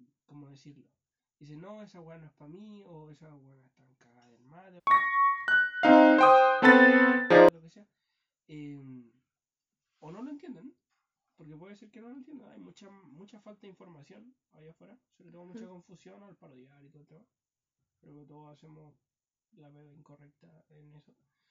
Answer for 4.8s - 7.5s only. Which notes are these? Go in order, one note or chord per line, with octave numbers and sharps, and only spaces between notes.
C#6 A#6
F#6
C4 D#4 F5
C5 G5 D#6
B3 C4 A4 B4 B5 A6
F3 D#4 G#4 C5 D5 F5